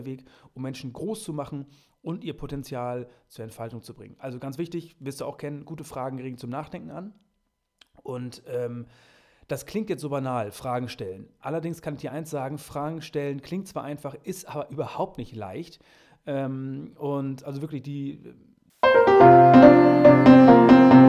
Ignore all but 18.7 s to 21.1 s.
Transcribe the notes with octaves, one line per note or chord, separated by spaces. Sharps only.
C5
A#4
G4
C3 F4
C4
F3 D4
C3 D4
C4
F3 A#3
C4
C3 C4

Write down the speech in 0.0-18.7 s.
Weg, um Menschen groß zu machen und ihr Potenzial zur Entfaltung zu bringen. Also ganz wichtig, wirst du auch kennen, gute Fragen regen zum Nachdenken an. Und ähm, das klingt jetzt so banal, Fragen stellen. Allerdings kann ich dir eins sagen, Fragen stellen klingt zwar einfach, ist aber überhaupt nicht leicht. Ähm, und also wirklich die äh,